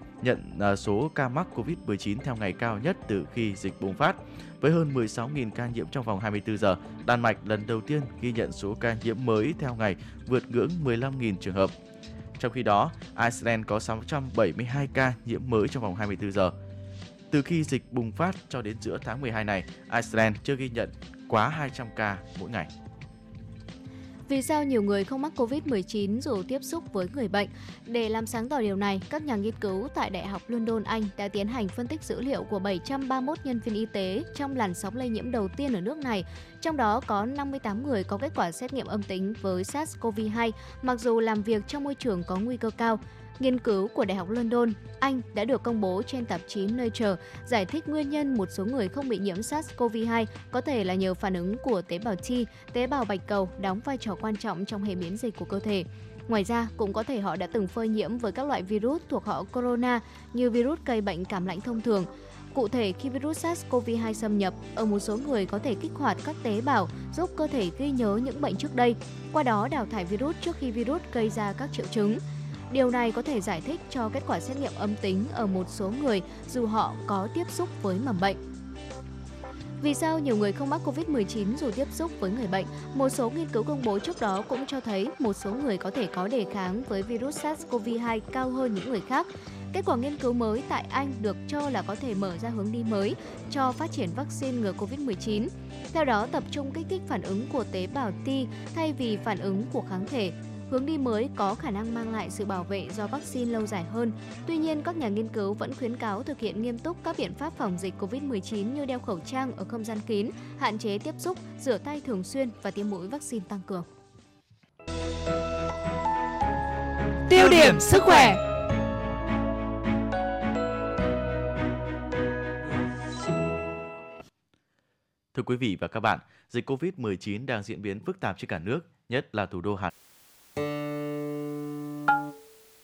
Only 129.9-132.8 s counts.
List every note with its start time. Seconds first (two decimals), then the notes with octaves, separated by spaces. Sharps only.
130.57 D3
132.08 G#5 F6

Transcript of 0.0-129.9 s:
nhận à, số ca mắc COVID-19 theo ngày cao nhất từ khi dịch bùng phát. Với hơn 16.000 ca nhiễm trong vòng 24 giờ, Đan Mạch lần đầu tiên ghi nhận số ca nhiễm mới theo ngày vượt ngưỡng 15.000 trường hợp. Trong khi đó, Iceland có 672 ca nhiễm mới trong vòng 24 giờ. Từ khi dịch bùng phát cho đến giữa tháng 12 này, Iceland chưa ghi nhận quá 200 ca mỗi ngày. Vì sao nhiều người không mắc COVID-19 dù tiếp xúc với người bệnh? Để làm sáng tỏ điều này, các nhà nghiên cứu tại Đại học London, Anh đã tiến hành phân tích dữ liệu của 731 nhân viên y tế trong làn sóng lây nhiễm đầu tiên ở nước này. Trong đó có 58 người có kết quả xét nghiệm âm tính với SARS-CoV-2, mặc dù làm việc trong môi trường có nguy cơ cao. Nghiên cứu của Đại học London, Anh đã được công bố trên tạp chí Nature giải thích nguyên nhân một số người không bị nhiễm SARS-CoV-2 có thể là nhờ phản ứng của tế bào T, tế bào bạch cầu đóng vai trò quan trọng trong hệ miễn dịch của cơ thể. Ngoài ra, cũng có thể họ đã từng phơi nhiễm với các loại virus thuộc họ corona như virus gây bệnh cảm lạnh thông thường. Cụ thể, khi virus SARS-CoV-2 xâm nhập, ở một số người có thể kích hoạt các tế bào giúp cơ thể ghi nhớ những bệnh trước đây, qua đó đào thải virus trước khi virus gây ra các triệu chứng. Điều này có thể giải thích cho kết quả xét nghiệm âm tính ở một số người dù họ có tiếp xúc với mầm bệnh. Vì sao nhiều người không mắc COVID-19 dù tiếp xúc với người bệnh? Một số nghiên cứu công bố trước đó cũng cho thấy một số người có thể có đề kháng với virus SARS-CoV-2 cao hơn những người khác. Kết quả nghiên cứu mới tại Anh được cho là có thể mở ra hướng đi mới cho phát triển vaccine ngừa COVID-19. Theo đó, tập trung kích thích phản ứng của tế bào T thay vì phản ứng của kháng thể Hướng đi mới có khả năng mang lại sự bảo vệ do vaccine lâu dài hơn. Tuy nhiên, các nhà nghiên cứu vẫn khuyến cáo thực hiện nghiêm túc các biện pháp phòng dịch COVID-19 như đeo khẩu trang ở không gian kín, hạn chế tiếp xúc, rửa tay thường xuyên và tiêm mũi vaccine tăng cường. Tiêu điểm sức khỏe Thưa quý vị và các bạn, dịch COVID-19 đang diễn biến phức tạp trên cả nước nhất là thủ đô Hà